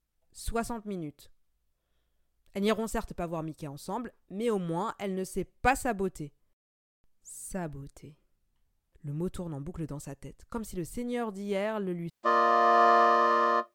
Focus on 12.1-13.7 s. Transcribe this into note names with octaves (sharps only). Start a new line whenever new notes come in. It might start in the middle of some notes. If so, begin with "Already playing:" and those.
A#3 F4 D5 D#5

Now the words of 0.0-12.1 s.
60 minutes. Elles n'iront certes pas voir Mickey ensemble, mais au moins elle ne sait pas saboter. Saboter. Le mot tourne en boucle dans sa tête, comme si le seigneur d'hier le lui